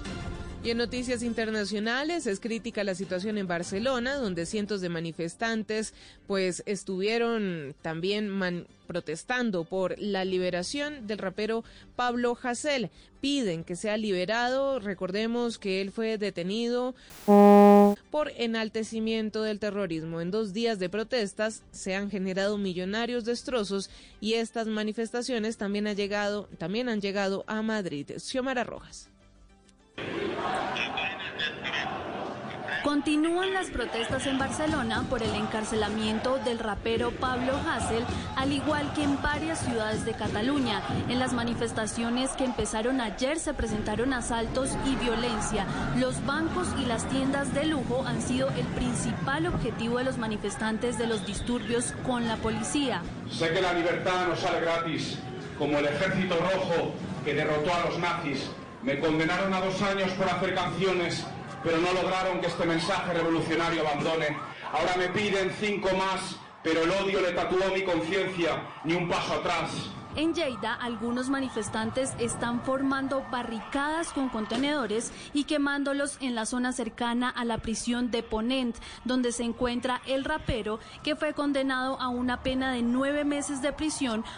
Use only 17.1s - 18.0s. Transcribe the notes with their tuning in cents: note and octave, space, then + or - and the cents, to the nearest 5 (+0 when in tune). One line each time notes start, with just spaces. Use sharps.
G#3 -35